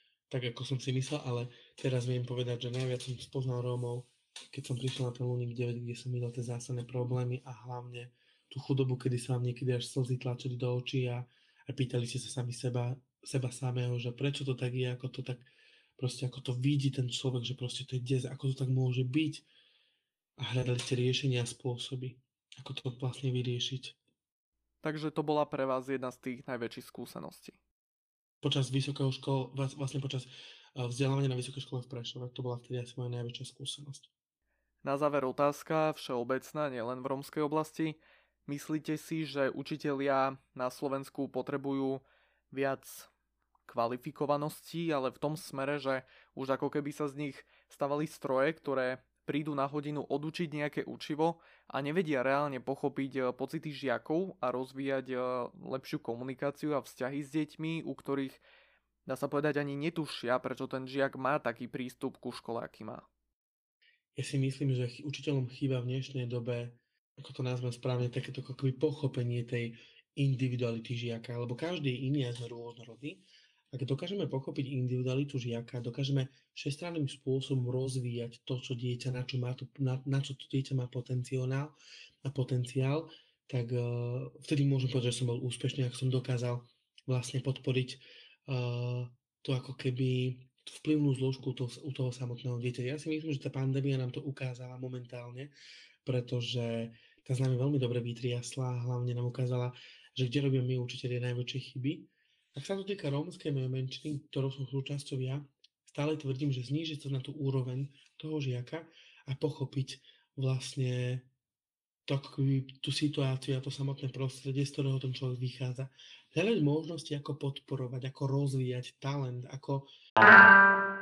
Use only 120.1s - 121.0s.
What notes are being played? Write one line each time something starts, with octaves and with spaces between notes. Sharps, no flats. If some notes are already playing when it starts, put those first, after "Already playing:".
A2
G#3
A3
G3